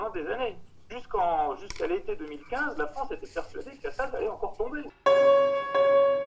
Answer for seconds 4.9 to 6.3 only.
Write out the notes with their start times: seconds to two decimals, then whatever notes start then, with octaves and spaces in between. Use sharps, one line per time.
5.06 C#5
5.75 C#5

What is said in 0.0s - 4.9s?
des années. Jusqu'en, jusqu'à l'été 2015, la France était persuadée qu'Assad allait encore tomber.